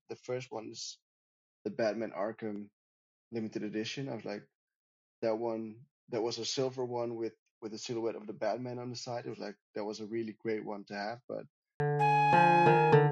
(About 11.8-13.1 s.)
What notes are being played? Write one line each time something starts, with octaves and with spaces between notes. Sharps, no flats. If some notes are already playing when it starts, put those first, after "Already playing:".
Already playing: D3
G#5
F3
D#3
D3